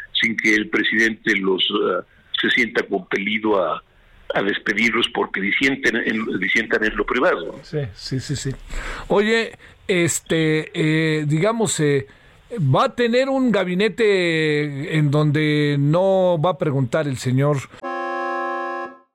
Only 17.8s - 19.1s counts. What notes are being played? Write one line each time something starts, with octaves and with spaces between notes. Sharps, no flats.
C4 F4 C#5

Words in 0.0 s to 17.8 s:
sin que el presidente los ah, se sienta compelido a, a despedirlos porque disienten en, disientan en lo privado. Sí, sí, sí, sí. Oye, este, eh, digamos, eh, va a tener un gabinete en donde no va a preguntar el señor